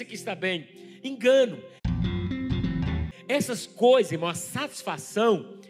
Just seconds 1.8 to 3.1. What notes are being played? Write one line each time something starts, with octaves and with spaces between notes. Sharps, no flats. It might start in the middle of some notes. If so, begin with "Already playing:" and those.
A#1 E2
F#2 A2 F3
C4
A#1 F#2 C3 F3
F#1 E3 F#3 C4
D#2 A2 G3 A3